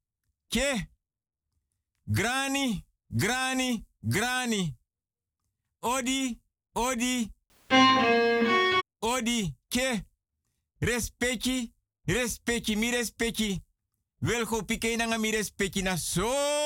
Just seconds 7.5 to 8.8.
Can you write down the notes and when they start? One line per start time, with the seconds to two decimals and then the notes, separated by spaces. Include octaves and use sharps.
7.71 C4
8.00 A#3
8.45 F#4